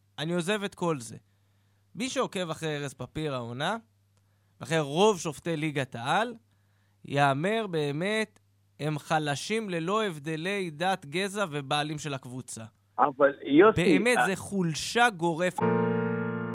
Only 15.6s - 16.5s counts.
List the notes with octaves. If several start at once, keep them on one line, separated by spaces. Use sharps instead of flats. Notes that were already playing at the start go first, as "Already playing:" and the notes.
Already playing: A#2 F3 A3 A#4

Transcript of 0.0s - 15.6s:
אני עוזב את כל זה. מי שעוקב אחרי ארז פפיר העונה, ואחרי רוב שופטי ליגת העל, יאמר באמת, הם חלשים ללא הבדלי דת, גזע ובעלים של הקבוצה. אבל יוסי... באמת, אה, זה חולשה גורפת.